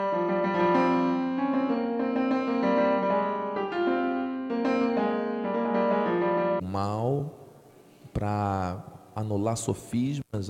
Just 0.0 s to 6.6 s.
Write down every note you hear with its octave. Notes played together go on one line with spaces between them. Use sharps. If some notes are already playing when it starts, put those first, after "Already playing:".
Already playing: G3
F3
G3
G3
F3
G3
C4
C#4
C4
A#3
C4
C4
C4
A#3
G3
G3
G3
G#3
G4
F4
C4
A#3
C4
A#3
G#3
G3
A#3
G#3
G3
G#3
F3
G3
G3